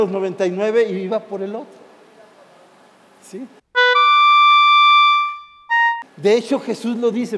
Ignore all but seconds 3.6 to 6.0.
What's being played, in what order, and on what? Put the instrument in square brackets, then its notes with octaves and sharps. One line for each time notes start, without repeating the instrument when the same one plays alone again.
[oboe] B4
D6
A#5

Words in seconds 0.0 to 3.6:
los 99 y iba por el otro. ¿Sí?